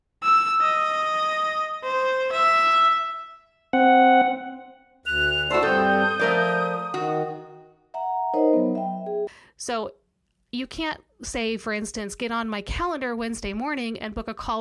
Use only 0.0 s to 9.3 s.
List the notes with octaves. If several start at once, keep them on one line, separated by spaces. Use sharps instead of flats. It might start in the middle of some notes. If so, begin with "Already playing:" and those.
E6
D#5
C5
E5
C4 F#5
D2 F#6 F7
A3 E4 F#4 C5 D5 A5 E6
G2 C4 A4 D#6 G6
F3 A3 A#4 D5
D#3 F#4
E5 F#5 A#5
D#4 A#4 C5 C#5 D#5
F#3 B3
E5 G5
G#4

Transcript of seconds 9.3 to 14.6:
So, you can't say, for instance, get on my calendar Wednesday morning and book a call